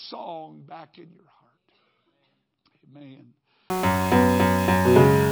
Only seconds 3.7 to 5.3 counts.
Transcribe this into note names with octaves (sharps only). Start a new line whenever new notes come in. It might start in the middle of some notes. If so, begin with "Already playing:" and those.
Already playing: F#3
F#2
F#2 B3
F#2
F#2
B2
C#3 G#3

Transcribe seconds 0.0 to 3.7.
song back in your heart. Amen.